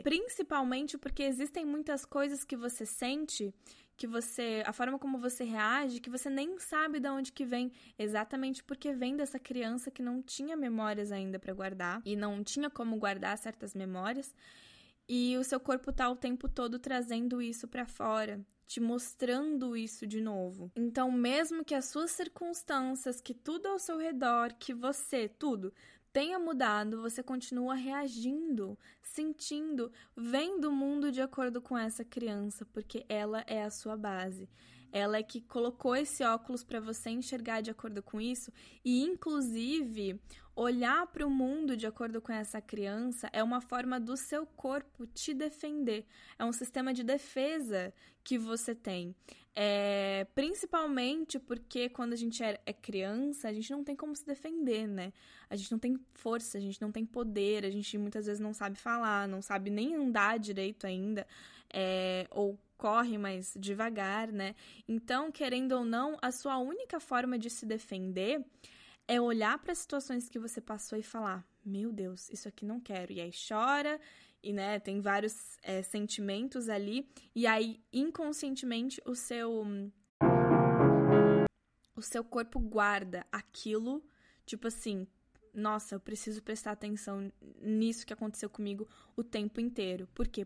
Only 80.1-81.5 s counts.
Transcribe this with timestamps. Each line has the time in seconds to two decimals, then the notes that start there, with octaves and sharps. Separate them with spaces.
80.21 D2 C3 F3 A#3
80.50 D2 C3 F3 A#3
80.79 C#2 C#3 E3 G#3 C#4
81.08 C#2 C#3 E3 G#3 C#4